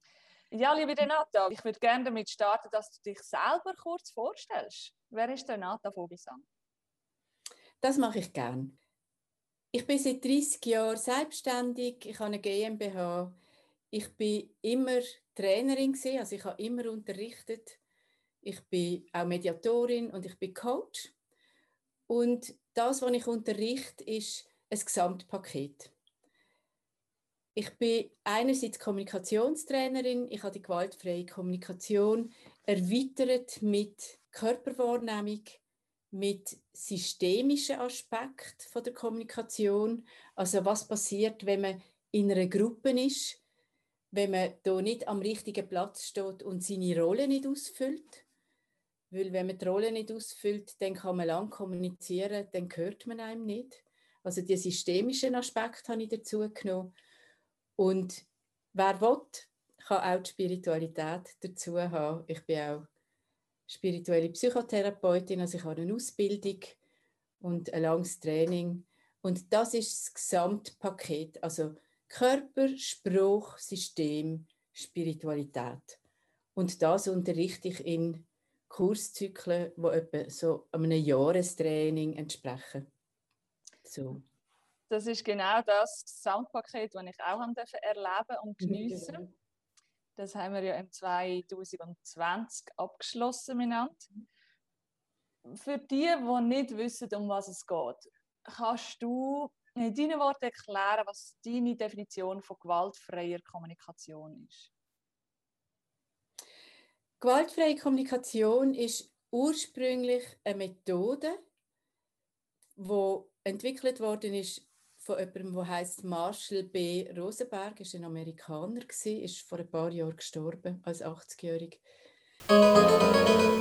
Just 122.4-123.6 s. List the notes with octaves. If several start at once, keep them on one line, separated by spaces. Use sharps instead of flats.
G#3 C#5
B4
F2 G#4
A4
F#2 B4
C#5
A3 B4
B4